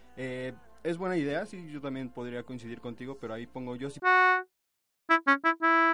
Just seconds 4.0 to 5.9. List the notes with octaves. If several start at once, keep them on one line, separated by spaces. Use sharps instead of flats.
F#4
E4
C#4
E4
E4